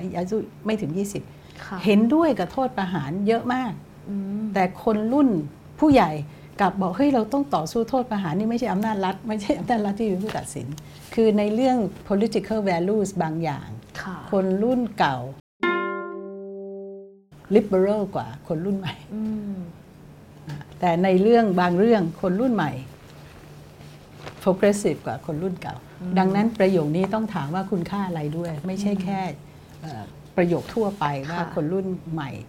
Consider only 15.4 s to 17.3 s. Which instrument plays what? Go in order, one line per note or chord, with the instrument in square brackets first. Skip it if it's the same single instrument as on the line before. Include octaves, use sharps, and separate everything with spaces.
[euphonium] G3 [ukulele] F4
[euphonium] G3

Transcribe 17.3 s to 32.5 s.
liberal กว่าคนรุ่นใหม่อื มแต่ในเรื่องบางเรื่องคนรุ่นใหม่ progressive กว่าคนรุ่นเก่า ดังนั้นประโยคนี้ต้องถามว่าคุณค่าอะไรด้วย ไม่ใช่แค่เอ่อประโยคทั่วไปว่าค่ะคนรุ่นใหม่